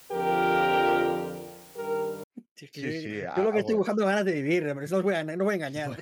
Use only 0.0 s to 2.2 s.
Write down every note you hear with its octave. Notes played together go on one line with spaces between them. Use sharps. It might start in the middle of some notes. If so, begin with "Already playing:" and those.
F2 D3 F3 G4 A#4
G2 D#3 G3 G4 A#4